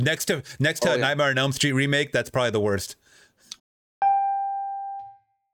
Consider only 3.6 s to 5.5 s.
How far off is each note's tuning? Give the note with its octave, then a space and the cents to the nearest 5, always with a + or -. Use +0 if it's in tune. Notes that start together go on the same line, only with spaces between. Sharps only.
G5 +15